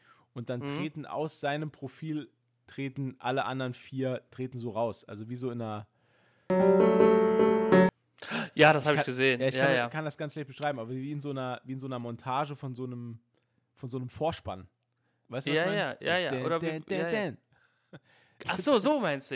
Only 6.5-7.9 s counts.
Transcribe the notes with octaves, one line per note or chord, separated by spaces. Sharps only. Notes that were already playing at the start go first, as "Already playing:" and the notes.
Already playing: F#3
G3
A3
A3
A3
F#3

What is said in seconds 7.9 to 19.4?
Ja, das habe ich gesehen. Ja, ich ja, kann, ja. kann das ganz schlecht beschreiben, aber wie in so einer, wie in so einer Montage von so einem, von so einem Vorspann. Weißt du, was Ja, ich meine? ja, ja, ja. Oder ja, ja. dan. Ach so, so meinst du.